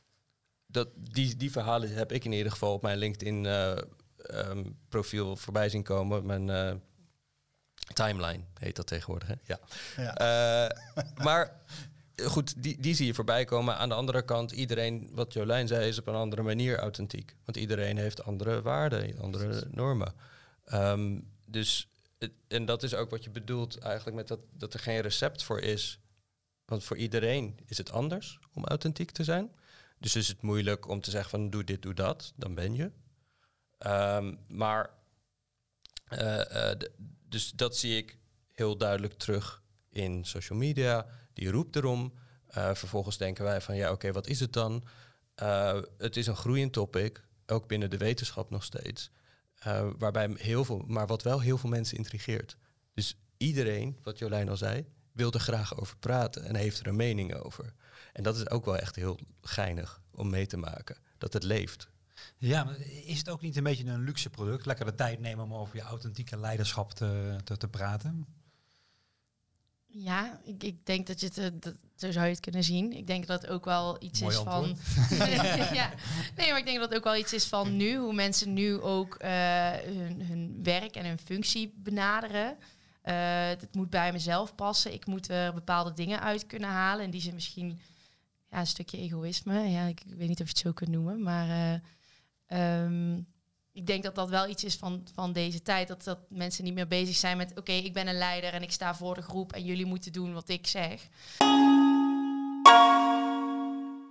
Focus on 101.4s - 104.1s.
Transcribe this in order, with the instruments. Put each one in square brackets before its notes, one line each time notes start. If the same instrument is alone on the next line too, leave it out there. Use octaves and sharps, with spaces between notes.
[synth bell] C#4 [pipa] G#4
[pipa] A#3 A#4 C#6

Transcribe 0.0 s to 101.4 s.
Dat, die, die verhalen heb ik in ieder geval op mijn LinkedIn um, profiel voorbij zien komen. Mijn timeline heet dat tegenwoordig. Hè? Ja. ja. maar goed, die, die zie je voorbij komen. Aan de andere kant, iedereen, wat Jolijn zei, is op een andere manier authentiek. Want iedereen heeft andere waarden, andere normen. Ehm, dus, en dat is ook wat je bedoelt eigenlijk met dat, dat er geen recept voor is. Want voor iedereen is het anders om authentiek te zijn. Dus is het moeilijk om te zeggen van doe dit, doe dat, dan ben je. Um, maar, uh, dus dat zie ik heel duidelijk terug in social media die roept erom. Uh, vervolgens denken wij van ja, oké, wat is het dan? Uh, het is een groeiend topic, ook binnen de wetenschap nog steeds. Uh, waarbij heel veel, maar wat wel heel veel mensen intrigeert. Dus iedereen, wat Jolijn al zei, wil er graag over praten en heeft er een mening over. En dat is ook wel echt heel geinig om mee te maken, dat het leeft. Ja, maar is het ook niet een beetje een luxe product? Lekker de tijd nemen om over je authentieke leiderschap te, te praten? Ja, ik, ik denk dat je het, eh, dat, zo zou je het kunnen zien. Ik denk dat het ook wel iets is van. ja, nee, maar ik denk dat het ook wel iets is van nu, hoe mensen nu ook uh, hun, hun werk en hun functie benaderen. Uh, het moet bij mezelf passen. Ik moet er bepaalde dingen uit kunnen halen. En die zijn misschien ja, een stukje egoïsme. Ja, ik, weet niet of je het zo kunt noemen. Maar um, ik denk dat dat wel iets is van, van deze tijd. Dat, dat mensen niet meer bezig zijn met... oké, ik ben een leider en ik sta voor de groep... en jullie moeten doen wat ik zeg.